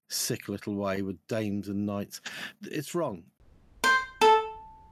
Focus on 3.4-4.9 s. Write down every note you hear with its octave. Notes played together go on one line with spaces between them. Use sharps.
C5
A4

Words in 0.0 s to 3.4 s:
sick little way with dames and knights. It's wrong.